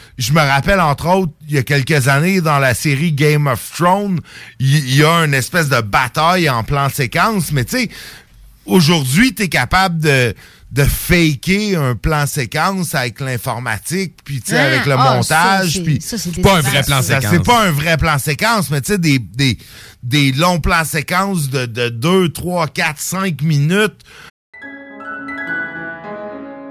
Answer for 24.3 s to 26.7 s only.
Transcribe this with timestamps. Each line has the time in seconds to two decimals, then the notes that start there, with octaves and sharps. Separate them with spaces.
24.54 B6
24.62 C#4 G#6
24.90 G#3
25.00 E6
25.05 F#6
25.19 C#3
25.28 B6
25.38 G#6
25.46 E3 F#6
25.75 E3
26.04 G#3
26.32 C#4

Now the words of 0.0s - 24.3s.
je me rappelle, entre autres, il y a quelques années, dans la série Game of Thrones, il y, a une espèce de bataille en plan séquence, mais tu sais, aujourd'hui, tu es capable de de faker un plan séquence avec l'informatique, puis tu sais, Ah, avec le ah, montage, puis ça, c'est pas un vrai plan ça. séquence. C'est pas un vrai plan séquence, mais tu sais, des, des, des longs plans séquences de, de 2, 3, 4, 5 minutes.